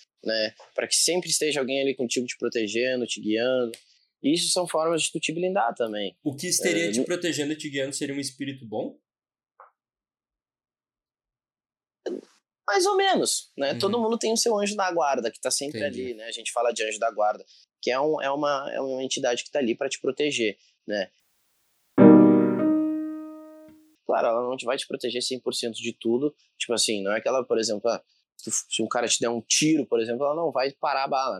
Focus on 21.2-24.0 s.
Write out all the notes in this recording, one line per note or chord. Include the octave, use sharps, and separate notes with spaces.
B2 D#3 G3 A#3 D#4 G4
D#4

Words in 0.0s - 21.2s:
né? Para que sempre esteja alguém ali contigo te protegendo, te guiando. Isso são formas de tu te blindar também. O que estaria é, te protegendo e te guiando seria um espírito bom? Mais ou menos, né? Uhum. Todo mundo tem o seu anjo da guarda que tá sempre Entendi. ali, né? A gente fala de anjo da guarda, que é, um, é, uma, é uma entidade que tá ali para te proteger, né?